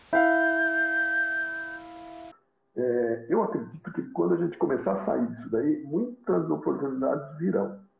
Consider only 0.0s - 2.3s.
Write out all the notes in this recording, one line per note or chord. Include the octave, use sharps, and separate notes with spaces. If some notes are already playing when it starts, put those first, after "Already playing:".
E4 F5 G6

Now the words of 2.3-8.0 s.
É, eu acredito que quando a gente começar a sair disso daí, muitas oportunidades virão.